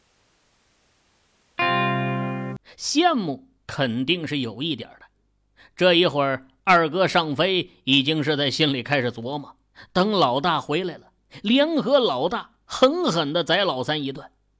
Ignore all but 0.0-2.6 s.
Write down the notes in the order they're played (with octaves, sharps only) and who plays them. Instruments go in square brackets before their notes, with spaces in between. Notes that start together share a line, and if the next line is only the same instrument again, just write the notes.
[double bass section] C3 G3 [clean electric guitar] C4 F4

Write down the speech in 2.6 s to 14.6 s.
羡慕肯定是有一点的。这一会儿，二哥上飞已经是在心里开始琢磨：等老大回来了。联合老大狠狠的宰老三一顿，